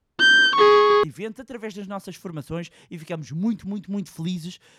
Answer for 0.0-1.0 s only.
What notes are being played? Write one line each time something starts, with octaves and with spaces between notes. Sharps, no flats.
G6
G#4 C#6